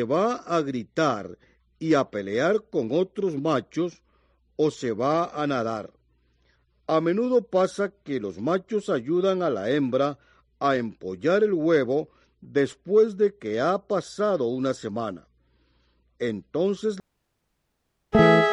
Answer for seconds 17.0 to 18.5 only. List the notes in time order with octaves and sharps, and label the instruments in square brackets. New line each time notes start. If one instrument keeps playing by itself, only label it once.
[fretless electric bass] E3 A3 [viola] G#4 E5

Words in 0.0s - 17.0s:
va a gritar y a pelear con otros machos o se va a nadar. A menudo pasa que los machos ayudan a la hembra a empollar el huevo después de que ha pasado una semana. Entonces